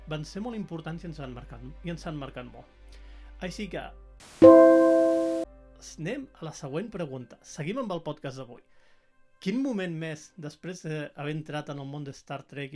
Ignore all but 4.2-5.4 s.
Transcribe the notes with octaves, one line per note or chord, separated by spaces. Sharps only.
E4 C5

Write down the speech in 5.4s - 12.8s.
anem a la següent pregunta. Seguim amb el podcast d'avui. Quin moment més, després d'haver entrat en el món de Star Trek